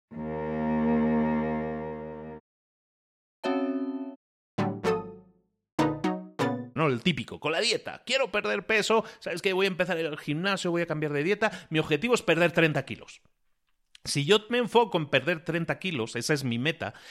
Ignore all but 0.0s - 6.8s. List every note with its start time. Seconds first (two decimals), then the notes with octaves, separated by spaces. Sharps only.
0.14 D#2 A#3
3.44 C4 C#4 F#4 C#5 E5 A5
4.58 A2 D3 F#3 G3
4.83 G#1 F3 F#3 A4 D#6
5.79 A#1 D3 A#3 D#4 B4 A5
6.04 F#3 D#4
6.39 A#2 C#3 B3 A6